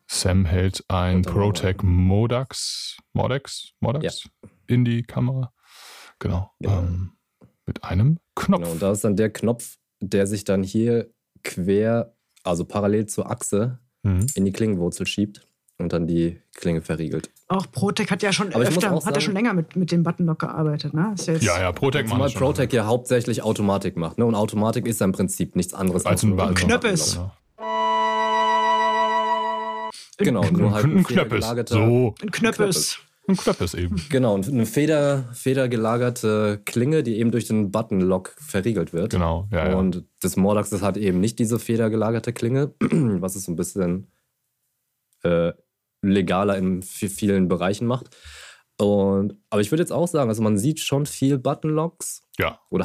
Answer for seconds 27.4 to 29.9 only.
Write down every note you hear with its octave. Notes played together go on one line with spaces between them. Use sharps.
A3 B5